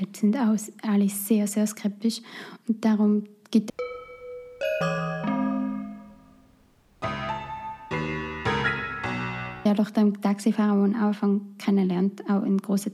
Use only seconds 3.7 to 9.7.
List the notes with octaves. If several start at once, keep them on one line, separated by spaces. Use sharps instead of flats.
B4
C#5 D#5 D#7
E3 C#5 D6 D#6 G#6
G#3 C4
C#2 E5 D#6
A5
D#2 B4 C7
C#2 A4 A#4 D#6 G#6
E6 F6 G#6 A#6 B6 D#7
B1